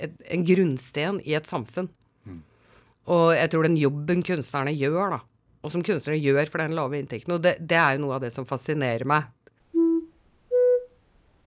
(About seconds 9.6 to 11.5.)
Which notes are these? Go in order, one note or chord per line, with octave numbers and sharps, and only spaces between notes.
E4
B4